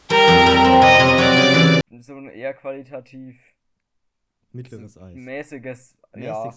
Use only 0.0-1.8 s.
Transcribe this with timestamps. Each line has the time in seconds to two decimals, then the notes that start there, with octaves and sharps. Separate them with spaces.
0.10 G3 A#4
0.28 F2
0.46 G3
0.64 C4
0.82 C3 D#5
1.00 C3
1.18 F#3 D5
1.36 C#3
1.54 E3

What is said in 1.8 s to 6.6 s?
so ein eher qualitativ Mittleres Eis. mäßiges, Mäßig ja.